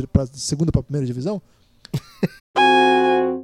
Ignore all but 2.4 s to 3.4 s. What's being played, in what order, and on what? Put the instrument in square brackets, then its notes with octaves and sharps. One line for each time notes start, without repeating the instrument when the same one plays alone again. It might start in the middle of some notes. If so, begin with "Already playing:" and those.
[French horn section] F2 C4 F#4 [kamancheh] G#5